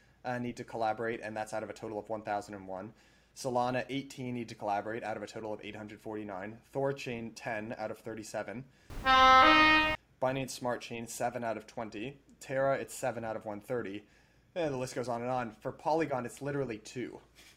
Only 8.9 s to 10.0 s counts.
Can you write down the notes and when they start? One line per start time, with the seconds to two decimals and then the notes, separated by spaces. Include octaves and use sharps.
9.06 C4
9.43 D#4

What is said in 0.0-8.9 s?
uh, need to collaborate, and that's out of a total of 1,001. Solana 18 need to collaborate out of a total of 849. Thorchain 10 out of 37.